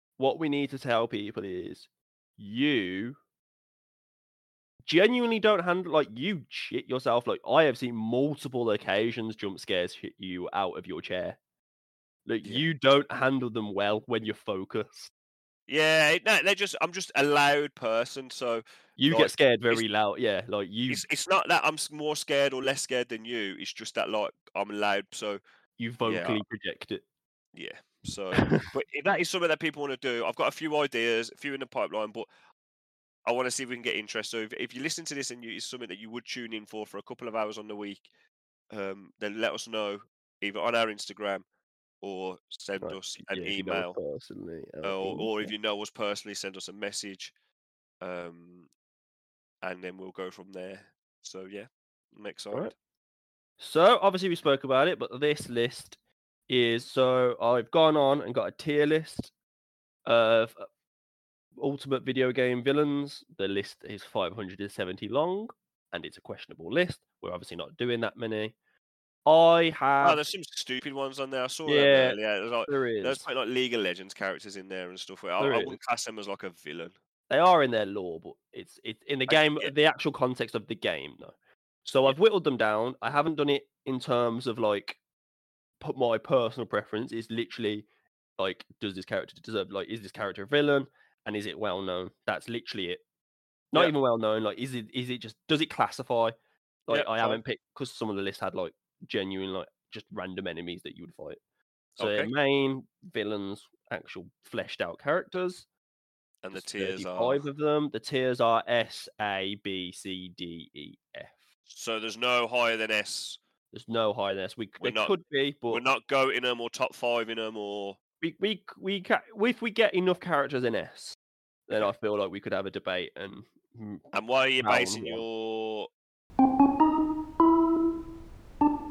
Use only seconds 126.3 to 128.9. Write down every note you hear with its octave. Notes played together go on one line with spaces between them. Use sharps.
C4
C#4
D#4
E4
D4